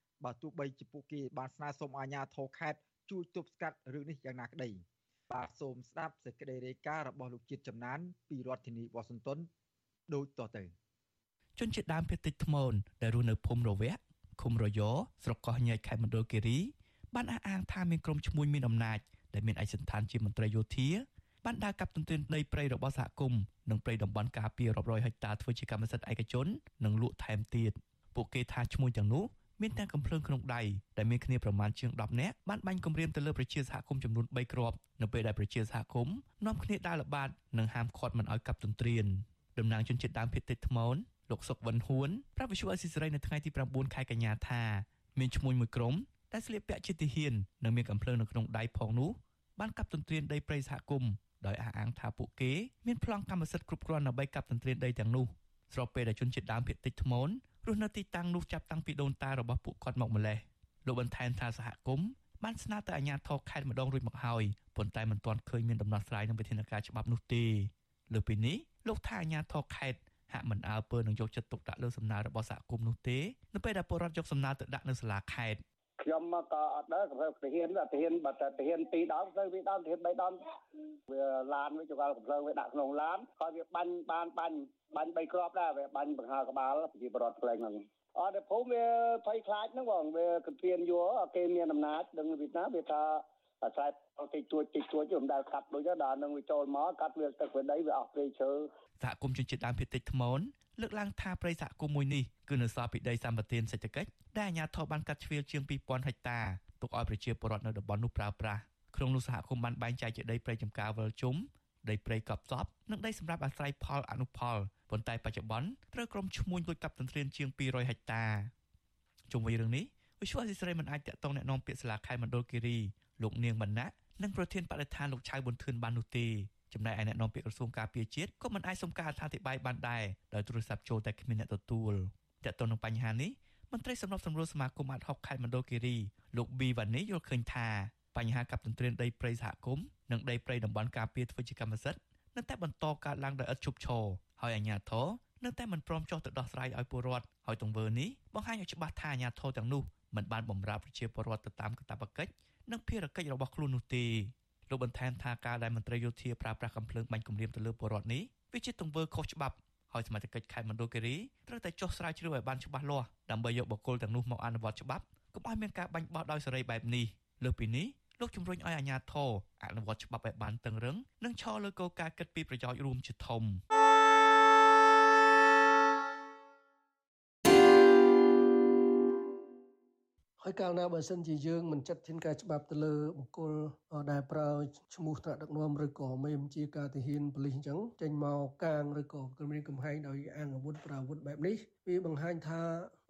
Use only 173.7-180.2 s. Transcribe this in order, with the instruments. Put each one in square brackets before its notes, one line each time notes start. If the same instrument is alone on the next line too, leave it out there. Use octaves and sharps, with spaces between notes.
[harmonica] C#4 A4
[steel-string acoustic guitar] B3 D4 F4 G4 G#4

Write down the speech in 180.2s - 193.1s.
ហើយកាលណាបើសិនជាយើងមិនចាត់ធានការច្បាប់ទៅលើបុគ្គលដែលប្រើឈ្មោះត្រាក់ដឹកនាំឬក៏មេបញ្ជាការទាហានប៉ូលីសអញ្ចឹងចេញមកកាងឬក៏គម្រាមកំហែងដោយអាងអាវុធប្រើអាវុធបែបនេះវាបង្ហាញថា